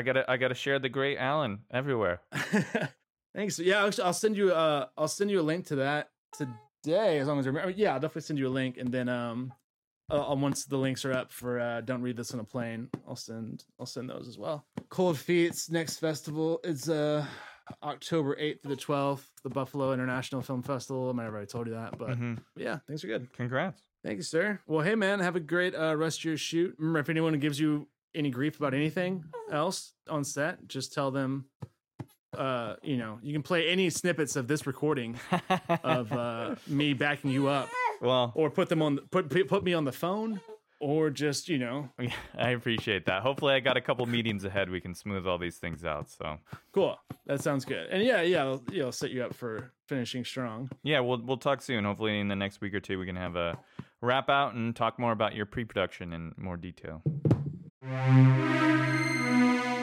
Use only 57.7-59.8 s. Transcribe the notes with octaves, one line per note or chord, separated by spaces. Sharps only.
C3
D#4 E4
C7
B3